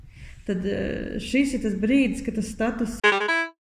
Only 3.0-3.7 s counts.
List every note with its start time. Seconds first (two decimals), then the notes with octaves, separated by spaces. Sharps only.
3.04 G#3
3.12 G3
3.20 G#3
3.28 E4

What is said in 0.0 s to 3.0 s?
Tad šis ir tas brīdis, kad tas status